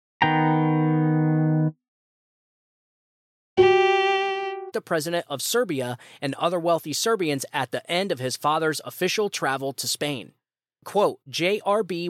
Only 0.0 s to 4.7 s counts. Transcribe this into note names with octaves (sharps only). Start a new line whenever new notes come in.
D#3 B3 G5 A#5
F#4 G4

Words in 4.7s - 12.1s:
the president of Serbia and other wealthy Serbians at the end of his father's official travel to Spain. Quote, JRB